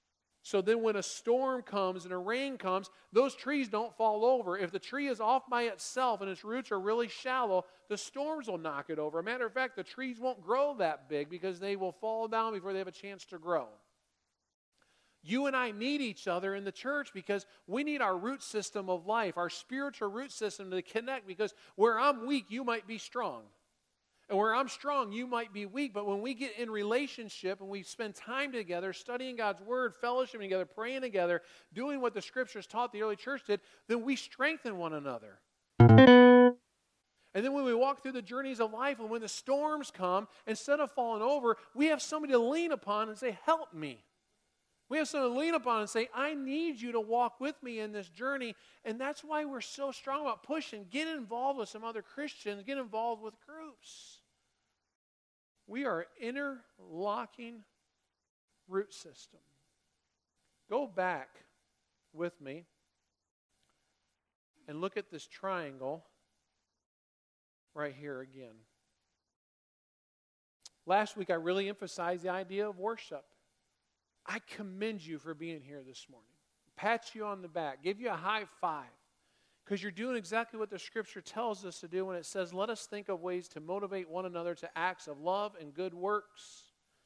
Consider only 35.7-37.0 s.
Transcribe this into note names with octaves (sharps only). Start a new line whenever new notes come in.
A#2
A2
C4
B3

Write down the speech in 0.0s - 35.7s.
So then, when a storm comes and a rain comes, those trees don't fall over. If the tree is off by itself and its roots are really shallow, the storms will knock it over. A matter of fact, the trees won't grow that big because they will fall down before they have a chance to grow. You and I need each other in the church because we need our root system of life, our spiritual root system to connect because where I'm weak, you might be strong. And where I'm strong, you might be weak. But when we get in relationship and we spend time together, studying God's word, fellowshipping together, praying together, doing what the scriptures taught the early church did, then we strengthen one another.